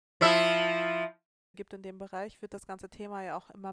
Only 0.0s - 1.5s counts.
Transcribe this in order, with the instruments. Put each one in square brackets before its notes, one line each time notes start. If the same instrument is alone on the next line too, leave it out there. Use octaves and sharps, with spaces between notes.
[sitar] F3 E4 E5